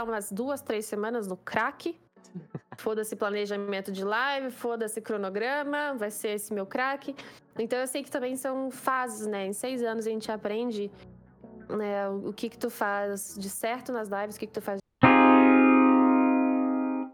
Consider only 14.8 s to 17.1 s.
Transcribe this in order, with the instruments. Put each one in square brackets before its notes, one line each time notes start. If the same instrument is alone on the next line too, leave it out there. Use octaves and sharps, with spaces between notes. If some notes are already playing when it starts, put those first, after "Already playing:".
[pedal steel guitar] C4 D#4 F4 G4 G#4